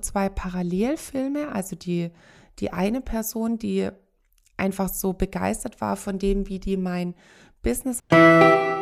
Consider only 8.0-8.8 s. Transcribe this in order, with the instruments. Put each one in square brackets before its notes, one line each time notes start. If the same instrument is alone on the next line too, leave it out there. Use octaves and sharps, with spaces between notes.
[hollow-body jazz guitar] E3 [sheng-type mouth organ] E5
[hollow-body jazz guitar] G4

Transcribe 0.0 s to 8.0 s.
zwei Parallelfilme. Also die, die eine Person, die einfach so begeistert war von dem, wie die mein Business